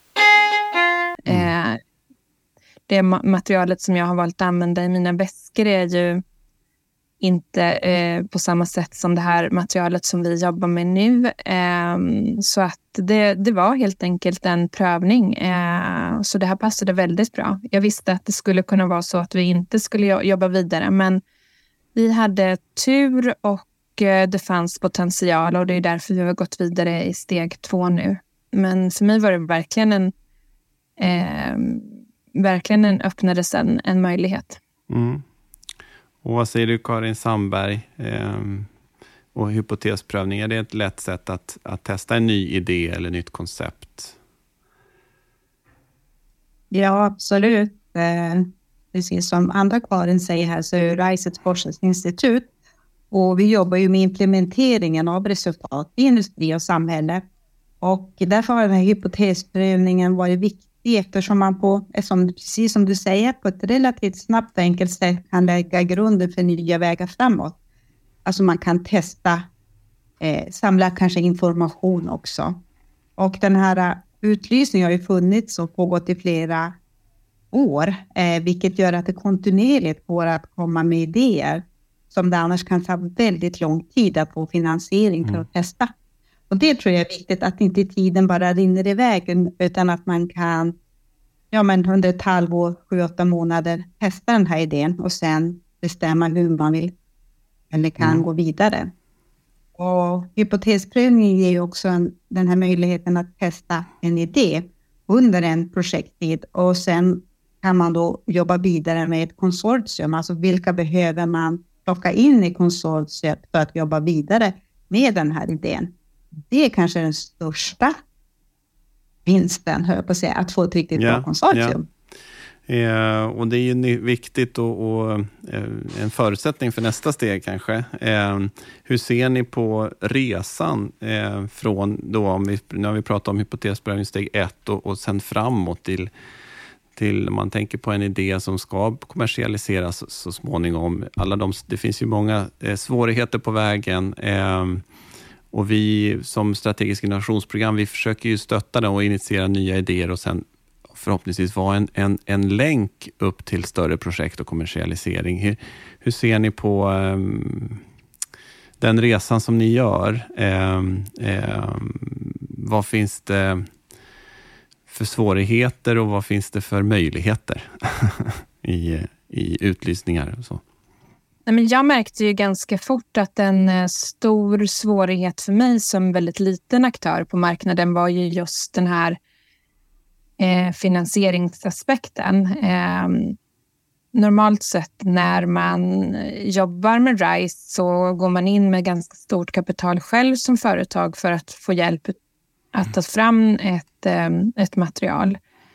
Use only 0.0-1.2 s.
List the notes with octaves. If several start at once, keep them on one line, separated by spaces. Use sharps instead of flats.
G#4
F4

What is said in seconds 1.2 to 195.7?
Mm. Eh, det materialet som jag har valt att använda i mina väskor är ju inte eh, på samma sätt som det här materialet som vi jobbar med nu. Eh, så att det, det var helt enkelt en prövning. Eh, så det här passade väldigt bra. Jag visste att det skulle kunna vara så att vi inte skulle jobba vidare, men vi hade tur och eh, det fanns potential och det är därför vi har gått vidare i steg två nu. Men för mig var det verkligen en, ehm, verkligen en öppnades en, en möjlighet. Mm. Och vad säger du Karin Sandberg? Ehm, och hypotesprövning, är det ett lätt sätt att, att testa en ny idé eller nytt koncept? Ja, absolut. Eh, precis som andra Karin säger här så är RISE ett forskningsinstitut och vi jobbar ju med implementeringen av resultat i industri och samhälle. Och därför har den här hypotesprövningen varit viktig eftersom man på, som, precis som du säger, på ett relativt snabbt och enkelt sätt kan lägga grunden för nya vägar framåt. Alltså man kan testa, eh, samla kanske information också. Och den här eh, utlysningen har ju funnits och pågått i flera år, eh, vilket gör att det kontinuerligt går att komma med idéer som det annars kan ta väldigt lång tid att få finansiering för mm. att testa. Och det tror jag är viktigt, att inte tiden bara rinner iväg, utan att man kan ja, men under ett halvår, sju, åtta månader testa den här idén och sen bestämma hur man vill eller kan mm. gå vidare. Och hypotesprövning ger ju också en, den här möjligheten att testa en idé under en projekttid och sen kan man då jobba vidare med ett konsortium. Alltså vilka behöver man plocka in i konsortiet för att jobba vidare med den här idén? Det är kanske den största vinsten, hör jag på att säga, att få ett riktigt ja, bra konsortium. Ja. Eh, och det är ju viktigt och, och eh, en förutsättning för nästa steg kanske. Eh, hur ser ni på resan eh, från, då, om vi, har vi pratat om hypotesprövning steg ett och, och sen framåt till till, om man tänker på en idé som ska kommersialiseras så småningom. Alla de, det finns ju många eh, svårigheter på vägen. Och vi som strategiskt innovationsprogram, vi försöker ju stötta dem och initiera nya idéer och sen förhoppningsvis vara en, en, en länk upp till större projekt och kommersialisering. Hur, hur ser ni på um, den resan som ni gör? Um, um, vad finns det för svårigheter och vad finns det för möjligheter i, i utlysningar? Och så? Nej, men jag märkte ju ganska fort att en eh, stor svårighet för mig som väldigt liten aktör på marknaden var ju just den här eh, finansieringsaspekten. Eh, normalt sett när man jobbar med RISE så går man in med ganska stort kapital själv som företag för att få hjälp att ta fram ett, eh, ett material.